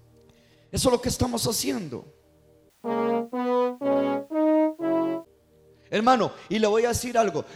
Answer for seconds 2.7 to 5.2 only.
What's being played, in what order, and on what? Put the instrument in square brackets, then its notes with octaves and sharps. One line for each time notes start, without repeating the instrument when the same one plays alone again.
[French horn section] C#3 G#3 A#3
B3
B2 G#3 C#4
D#4
C#3 F#3 E4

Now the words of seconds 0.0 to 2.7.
Eso es lo que estamos haciendo.